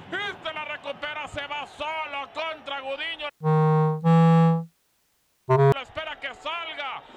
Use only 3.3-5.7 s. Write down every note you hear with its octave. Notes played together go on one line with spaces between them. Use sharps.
D#3
E3
C3
C#3